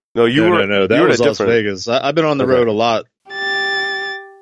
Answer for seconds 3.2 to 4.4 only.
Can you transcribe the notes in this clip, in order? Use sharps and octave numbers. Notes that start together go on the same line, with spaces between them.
G4 A6